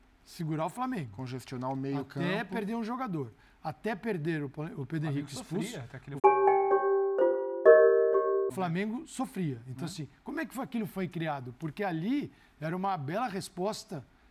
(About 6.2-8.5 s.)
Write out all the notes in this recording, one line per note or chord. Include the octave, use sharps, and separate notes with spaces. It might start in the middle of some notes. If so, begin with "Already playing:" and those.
G4 C#5 G#5
G5
G4 C#5
F4 C5
G4 A#4 C#5 D#5
G4 C#5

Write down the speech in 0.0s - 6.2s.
segurar o Flamengo. Congestionar o meio Até campo. Até perder um jogador até perder o, o Pedro Henrique expulso, sofria, o